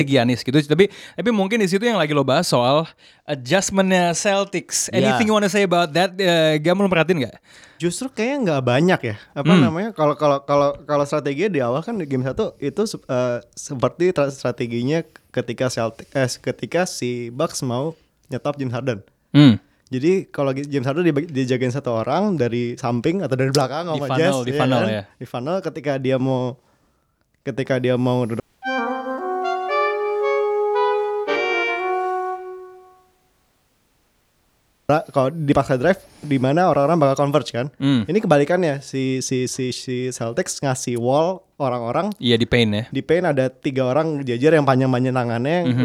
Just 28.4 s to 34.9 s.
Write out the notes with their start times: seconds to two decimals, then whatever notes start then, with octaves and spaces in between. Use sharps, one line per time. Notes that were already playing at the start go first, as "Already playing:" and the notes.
28.65 C4 G5
28.78 A#3
28.87 B3
28.91 C4
29.04 C4
29.18 F#4
29.44 F5
29.70 G#4 D5
30.22 C#5
30.75 B4
31.27 D4 G4 G#4 A#4
31.35 F4
31.40 F#4
31.53 F4
31.66 F4
31.79 F#4